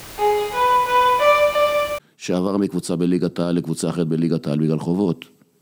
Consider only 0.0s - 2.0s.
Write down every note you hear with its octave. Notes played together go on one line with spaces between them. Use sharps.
G#4
B4
B4
D5
D5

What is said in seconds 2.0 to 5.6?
שעבר מקבוצה בליגת העל לקבוצה אחרת בליגת העל בגלל חובות.